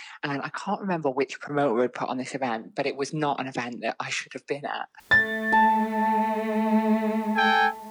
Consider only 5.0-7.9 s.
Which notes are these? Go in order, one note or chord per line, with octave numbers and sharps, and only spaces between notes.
A3 A6
A5
A4 G5 G#5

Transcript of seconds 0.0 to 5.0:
and I can't remember which promoter had put on this event, but it was not an event that I should have been at.